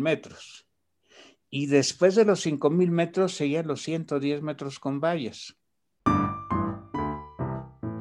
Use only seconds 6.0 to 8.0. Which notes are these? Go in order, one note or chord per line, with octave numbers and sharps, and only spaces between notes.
A1 G2 D3 D6
A1 G2 E3 C6
D2 D3 B5
C2 C3 E3
A2 E3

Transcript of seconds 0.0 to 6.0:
metros y después de los 5.000 metros seguían los 110 metros con vallas.